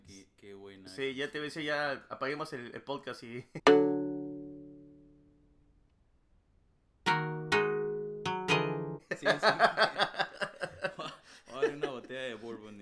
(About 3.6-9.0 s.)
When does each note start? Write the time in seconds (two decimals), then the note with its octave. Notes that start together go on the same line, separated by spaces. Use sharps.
3.67 D3 F#3
7.06 D#3 A#3 F#4 A#4
7.52 G#3 D#4 F#4
8.25 F#3
8.48 D3 E3 F3 G#4 A#4 D#5